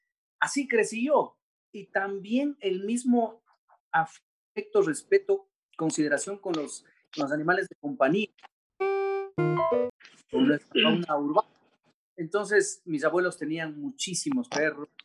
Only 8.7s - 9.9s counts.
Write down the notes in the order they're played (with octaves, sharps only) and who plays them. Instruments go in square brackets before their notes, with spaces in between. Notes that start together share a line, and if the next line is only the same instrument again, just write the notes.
[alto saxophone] G4
[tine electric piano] D#3 [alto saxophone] F4
[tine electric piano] E5 B5 C6
[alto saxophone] B3 [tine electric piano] A#4 D5